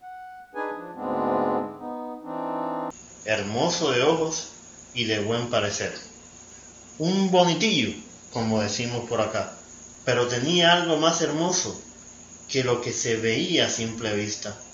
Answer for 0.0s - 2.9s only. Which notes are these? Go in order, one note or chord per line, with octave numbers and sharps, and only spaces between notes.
F#5
D4 D#4 G#4 B4 G#5
F3 D4
D2 G#2 G#3 B3 C4 D4
B3 D#4
E3 C4 D4 D#4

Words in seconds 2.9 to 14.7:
hermoso de ojos y de buen parecer. Un bonitillo, como decimos por acá, pero tenía algo más hermoso que lo que se veía a simple vista.